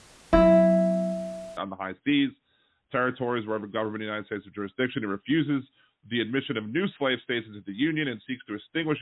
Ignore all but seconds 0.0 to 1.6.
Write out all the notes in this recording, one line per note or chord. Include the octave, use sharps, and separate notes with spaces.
F#3 B3 E4